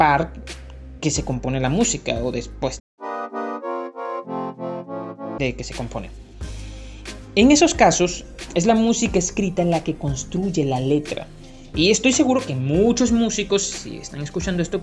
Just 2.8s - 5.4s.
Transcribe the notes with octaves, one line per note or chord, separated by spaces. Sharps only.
A#3 D4 G4 B4 D#5
A#3 D4 G4 B4 D#5
C4 F4 A#4 C#5
C4 F4 A#4 C#5
C3 F3 A3 C4
C3 F3 A3 C4
A2 F3 A3 C#4
A2 F3 A3 C#4